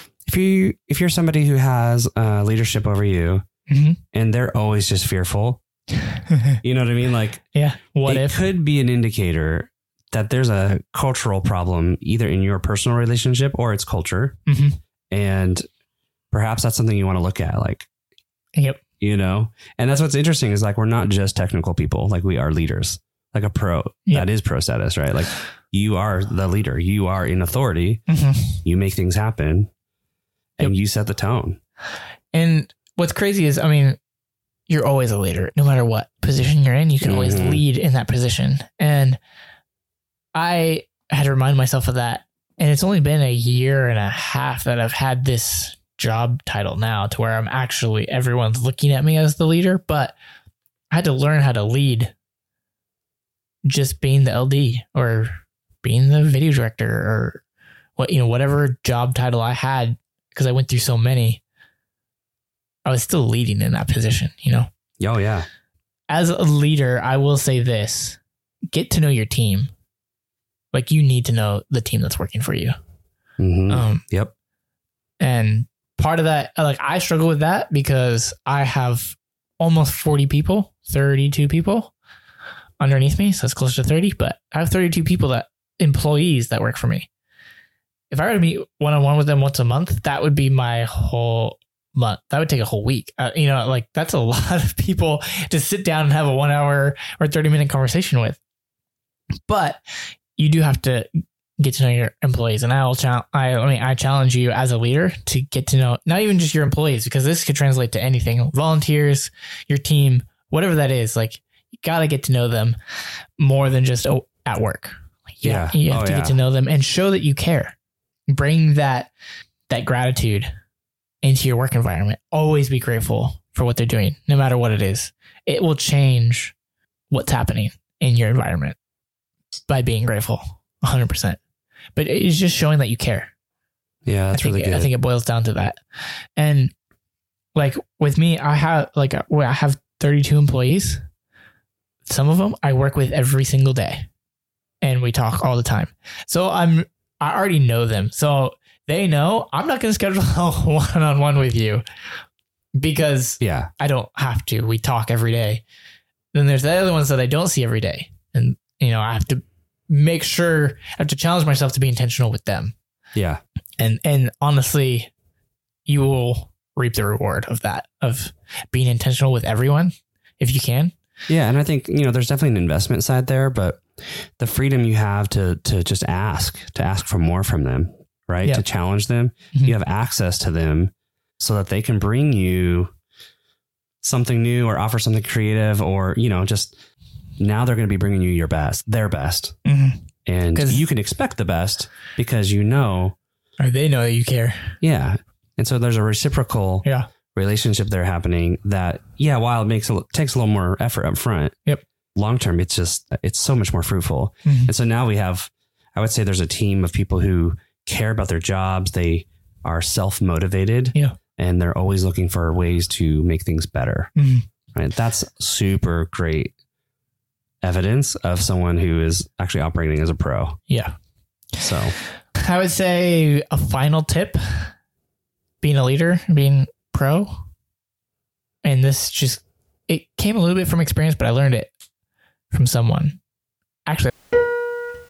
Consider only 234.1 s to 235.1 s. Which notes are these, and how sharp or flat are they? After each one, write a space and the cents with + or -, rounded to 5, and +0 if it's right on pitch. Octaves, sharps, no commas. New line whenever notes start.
A#4 +45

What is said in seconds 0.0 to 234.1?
if you if you're somebody who has uh, leadership over you Mhm. and they're always just fearful you know what i mean like yeah. What it if? could be an indicator that there's a cultural problem either in your personal relationship or its culture Mhm. and perhaps that's something you want to look at like Yep. you know and that's what's interesting is like we're not just technical people like we are leaders like a pro Yeah. that is pro status right like you are the leader you are in authority Mhm. you make things happen and you set the tone And what's crazy is, I mean, you're always a leader, no matter what position you're in. You can always Mhm. lead in that position. And I had to remind myself of that. And it's only been a year and a half that I've had this job title now to where I'm actually, everyone's looking at me as the leader, but I had to learn how to lead just being the LD or being the video director or what, you know, whatever job title I had because I went through so many. I was still leading in that position, you know. oh yeah As a leader, I will say this get to know your team. Like, you need to know the team that's working for you. Mhm. Um, yep and part of that, like, I struggle with that because I have almost 40 people, 32 people underneath me. So it's close to 30, but I have 32 people that employees that work for me. If I were to meet one on one with them once a month, that would be my whole month. That would take a whole week. Uh, you know, like that's a lot of people to sit down and have a one hour or 30 minute conversation with. But you do have to get to know your employees. And I will challenge, I, I mean, I challenge you as a leader to get to know not even just your employees, because this could translate to anything volunteers, your team, whatever that is. Like, you got to get to know them more than just oh, at work. Like, you Yeah. have- You have Oh, to yeah. get to know them and show that you care. Bring that, that gratitude into your work environment. Always be grateful for what they're doing, no matter what it is. It will change what's happening in your environment by being grateful 100%. But it's just showing that you care. yeah that's really good I think it boils down to that. And like with me, I have like uh, well, I have 32 employees, some of them I work with every single day and we talk all the time. So I'm, I already know them. So they know I'm not going to schedule a one on one with you because Yeah. I don't have to. We talk every day. Then there's the other ones that I don't see every day. And, you know, I have to make sure, I have to challenge myself to be intentional with them. Yeah. And, and honestly, you will reap the reward of that, of being intentional with everyone if you can. Yeah. And I think, you know, there's definitely an investment side there, but the freedom you have to to just ask, to ask for more from them, right? Yeah. To challenge them. Mhm. You have access to them so that they can bring you something new or offer something creative or, you know, just now they're going to be bringing you your best, their best. and you can expect the best because you know, Or they know that you care. yeah. And so there's a reciprocal Yeah. relationship there happening that yeah while it makes a, takes a little more effort up front Yep. long term it's just it's so much more fruitful Mhm. and so now we have i would say there's a team of people who care about their jobs they are self-motivated Yeah. and they're always looking for ways to make things better Mhm. right that's super great evidence of someone who is actually operating as a pro Yeah. so I would say a final tip being a leader, being pro. And this just, it came a little bit from experience, but I learned it from someone. Actually,